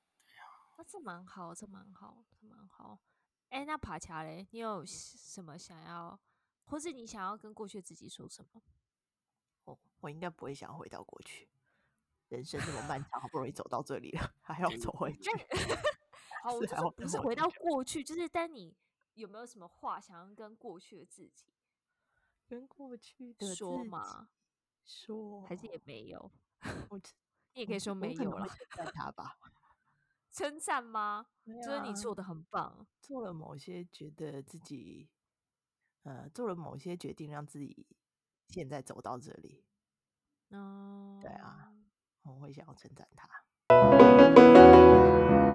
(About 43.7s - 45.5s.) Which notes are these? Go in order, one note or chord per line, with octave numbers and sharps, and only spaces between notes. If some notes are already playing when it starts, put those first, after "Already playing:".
Already playing: B2 B4 E5
C#2
C#4
B3
E3 C#4
B3 E4
E2 C#4 F#4
F#4 B4
C#2
C#2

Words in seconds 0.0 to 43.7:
对呀、啊，那这蛮好，这蛮好，这蛮好。哎，那爬墙嘞，你有什么想要，或是你想要跟过去自己说什么？哦，我应该不会想要回到过去。人生这么漫长，好不容易走到这里了，还要走回 去。好，我就是不是回到过去，就是但你有没有什么话想要跟过去的自己，跟过去的说吗？说还是也没有？我你也可以说没有了，称赞他吧？称赞吗？啊、就是你做的很棒，做了某些觉得自己，呃，做了某些决定，让自己现在走到这里。嗯，对啊，我会想要称赞他。